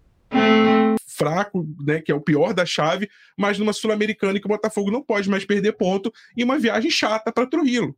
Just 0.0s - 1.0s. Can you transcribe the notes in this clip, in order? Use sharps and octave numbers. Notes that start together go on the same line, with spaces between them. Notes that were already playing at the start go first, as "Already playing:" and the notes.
A3 C4